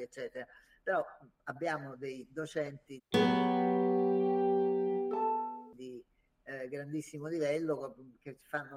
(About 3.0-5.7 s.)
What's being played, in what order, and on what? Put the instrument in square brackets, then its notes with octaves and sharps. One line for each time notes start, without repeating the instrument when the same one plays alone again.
[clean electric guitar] F#3 [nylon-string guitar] B3 [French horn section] G4 [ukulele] G#4
[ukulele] A4 A5